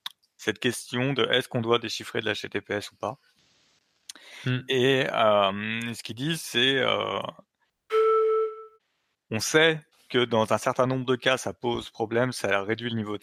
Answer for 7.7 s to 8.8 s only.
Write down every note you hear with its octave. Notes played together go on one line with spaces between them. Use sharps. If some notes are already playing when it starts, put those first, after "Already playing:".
A4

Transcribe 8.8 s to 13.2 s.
on sait que dans un certain nombre de cas, ça pose problème, ça réduit le niveau de